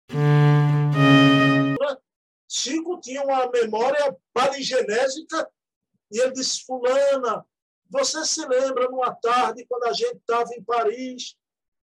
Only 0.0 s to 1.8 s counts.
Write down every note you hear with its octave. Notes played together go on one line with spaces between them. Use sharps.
D3
C#3 D#5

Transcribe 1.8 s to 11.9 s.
né? Chico tinha uma memória paligenésica e ele disse: Fulana, você se lembra numa tarde quando a gente estava em Paris?